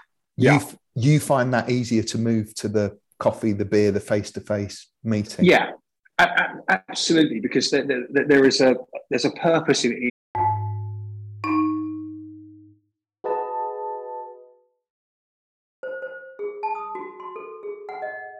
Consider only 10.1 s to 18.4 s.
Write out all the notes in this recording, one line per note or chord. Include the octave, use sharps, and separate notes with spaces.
G#2
D#4
F#4 G#4 B4 D#5 A5
C5
C5
G#4
A5
D#6
F#4
C6
A4
G#4
F#5
D#5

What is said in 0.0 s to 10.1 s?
Yeah. You, you find that easier to move to the coffee, the beer, the face to face meeting. Yeah, Absolutely, because there, there, there is a there's a purpose in,